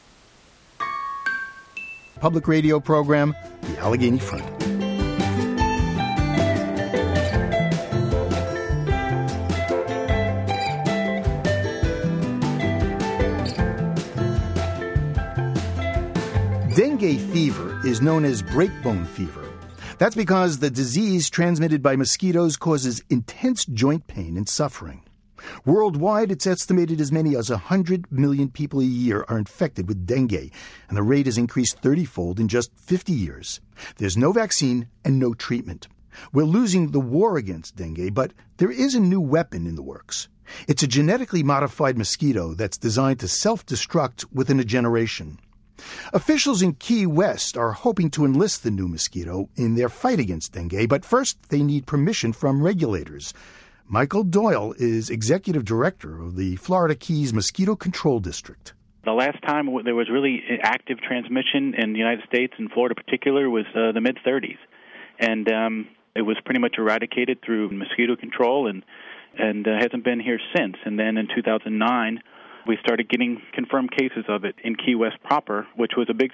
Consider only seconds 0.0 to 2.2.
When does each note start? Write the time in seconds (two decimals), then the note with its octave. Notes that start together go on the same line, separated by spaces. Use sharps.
0.80 C#6 D6 G#6 A#6
1.26 G6
1.77 E7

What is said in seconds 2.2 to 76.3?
Public Radio program, The Allegheny Front. Dengue fever is known as breakbone fever. That's because the disease transmitted by mosquitoes causes intense joint pain and suffering. Worldwide, it's estimated as many as 100 million people a year are infected with dengue, and the rate has increased 30 fold in just 50 years. There's no vaccine and no treatment. We're losing the war against dengue, but there is a new weapon in the works. It's a genetically modified mosquito that's designed to self destruct within a generation. Officials in Key West are hoping to enlist the new mosquito in their fight against dengue, but first they need permission from regulators. Michael Doyle is executive director of the Florida Keys Mosquito Control District. The last time there was really active transmission in the United States, and Florida in particular, was uh, the mid 30s, and um, it was pretty much eradicated through mosquito control, and and uh, hasn't been here since. And then in 2009, we started getting confirmed cases of it in Key West proper, which was a big